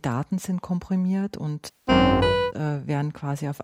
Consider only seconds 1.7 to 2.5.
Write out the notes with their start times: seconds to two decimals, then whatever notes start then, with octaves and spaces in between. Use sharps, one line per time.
1.88 G#1 F#2 C4
2.22 B4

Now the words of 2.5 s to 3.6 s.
äh, werden quasi auf